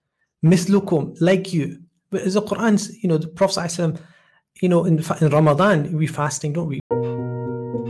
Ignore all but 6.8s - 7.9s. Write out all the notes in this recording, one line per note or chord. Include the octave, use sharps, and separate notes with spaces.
B2 A#4
B2
B2
A#2 A#4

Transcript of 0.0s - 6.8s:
mislukum, like you. But as the Quran, you know, the Prophet ﷺ, you know, in, in Ramadan we fasting, don't we?